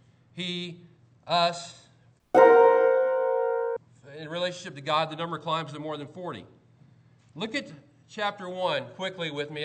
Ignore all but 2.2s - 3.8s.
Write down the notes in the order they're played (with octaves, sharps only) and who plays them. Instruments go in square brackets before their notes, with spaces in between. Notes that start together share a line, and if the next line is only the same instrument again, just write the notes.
[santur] A#4 C5 F#5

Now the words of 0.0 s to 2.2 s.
he, us,